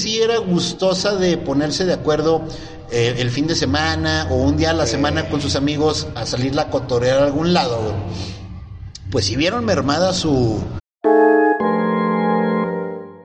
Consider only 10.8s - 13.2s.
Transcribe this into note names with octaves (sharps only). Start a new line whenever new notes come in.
A3 D#4 G#4 A4 F5 G#5
G2 F3 A3 A#4 G#5 C6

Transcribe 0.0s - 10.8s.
sí era gustosa de ponerse de acuerdo eh, el fin de semana o un día a la semana con sus amigos a salir a cotorear a algún lado, pues si vieron mermada su,